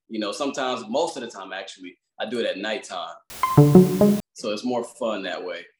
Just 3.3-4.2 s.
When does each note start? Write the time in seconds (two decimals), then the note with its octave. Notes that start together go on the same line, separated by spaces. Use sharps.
3.43 C6
3.57 D3
3.75 F#3
4.01 G#3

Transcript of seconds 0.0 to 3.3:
You know sometimes most of the time actually i do it at nighttime.